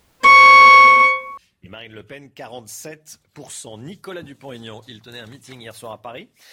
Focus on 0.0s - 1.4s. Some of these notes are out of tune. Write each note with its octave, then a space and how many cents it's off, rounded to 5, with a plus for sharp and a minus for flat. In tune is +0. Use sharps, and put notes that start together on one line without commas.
C5 +0 C#6 +0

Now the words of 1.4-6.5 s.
et Marine Le Pen 47%. Nicolas Dupont-Aignan, il tenait un meeting hier soir à Paris.